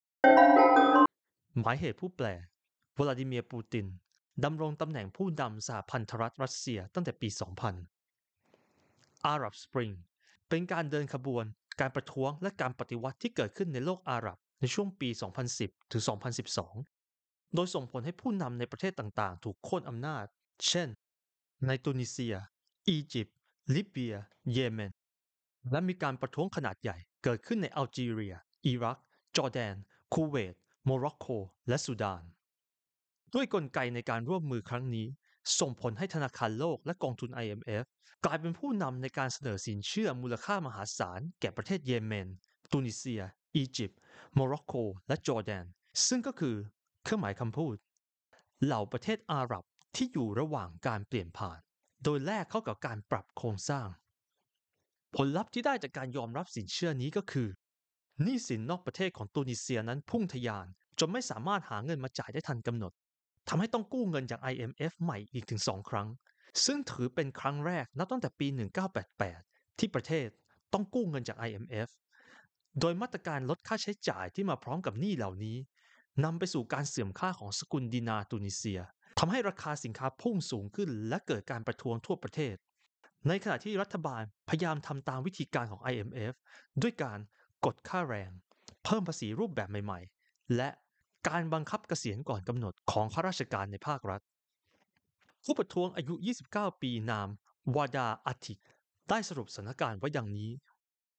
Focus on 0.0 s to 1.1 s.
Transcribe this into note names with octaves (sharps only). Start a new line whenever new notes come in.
C#4 D#4 C5 C#5 E5 G5
D4 F5 B5
F#4 A#4 C5 G5 A5
C#4 A#4 D#6
D4 C#5 C6